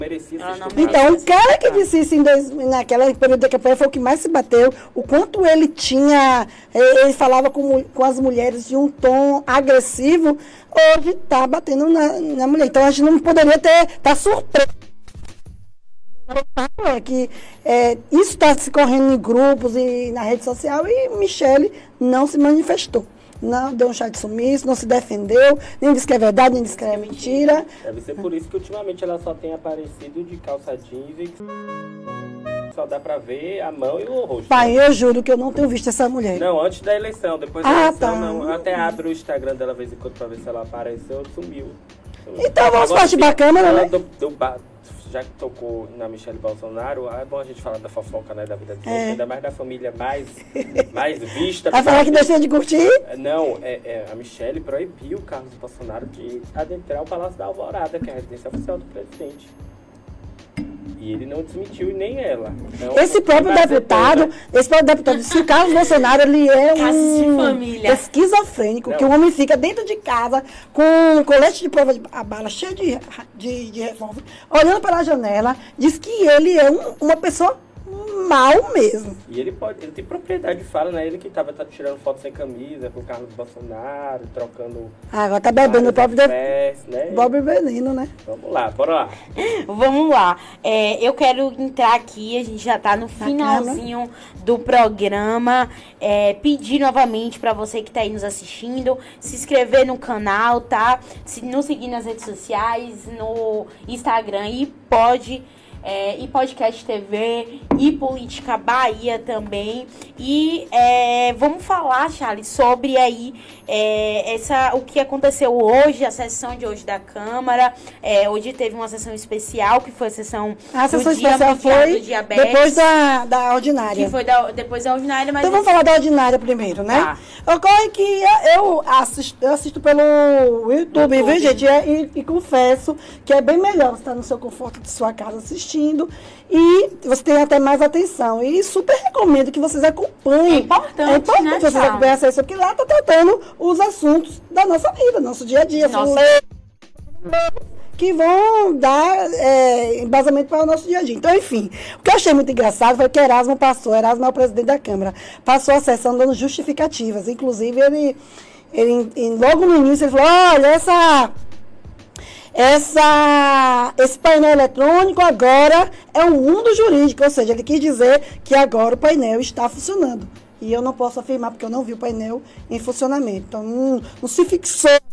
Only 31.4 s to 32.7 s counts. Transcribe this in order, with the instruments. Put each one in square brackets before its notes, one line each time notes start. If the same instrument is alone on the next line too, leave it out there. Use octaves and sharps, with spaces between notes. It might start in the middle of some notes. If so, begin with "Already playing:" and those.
Already playing: [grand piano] G#3
[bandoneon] C#5
[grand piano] D#3 [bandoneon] C#5
[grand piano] B2 [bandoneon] C#5
[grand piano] B1 [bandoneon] D#5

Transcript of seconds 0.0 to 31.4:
merecia ser Ela não estuprada. Então, o cara que disse isso em dois, naquela período da campanha foi o que mais se bateu. O quanto ele tinha. eh, Ele falava com, com as mulheres de um tom agressivo, hoje está batendo na, na mulher. Então a gente não poderia ter. Tá surpreso. É que eh, isso está se correndo em grupos e na rede social e Michele não se manifestou. Não deu um chá de sumiço, não se defendeu, nem disse que é verdade, nem disse que é mentira. Deve ser por isso que ultimamente ela só tem aparecido de calça jeans e que